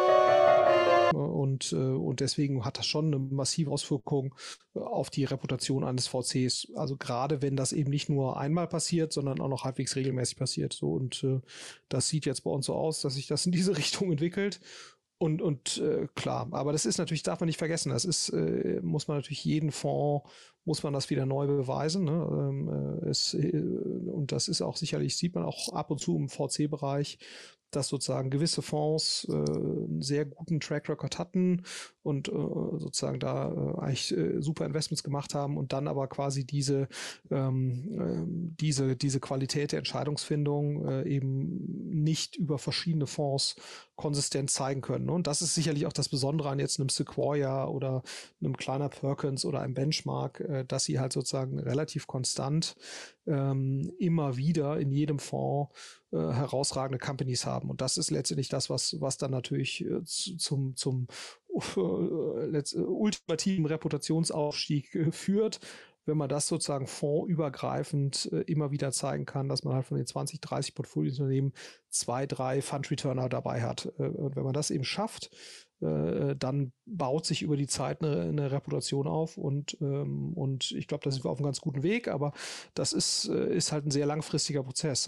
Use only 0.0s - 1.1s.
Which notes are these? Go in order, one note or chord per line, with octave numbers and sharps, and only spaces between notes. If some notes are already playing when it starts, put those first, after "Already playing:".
Already playing: F#4 C5 D5
C#5 D#5
D5 E5
D#5 F5
F4 C#5 D#5
C5 D5